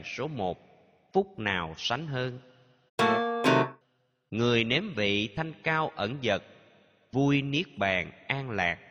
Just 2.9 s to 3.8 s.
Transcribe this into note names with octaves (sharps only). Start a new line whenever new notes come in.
A2 F#3 A3 A#3
C3 D#3 F#3 A3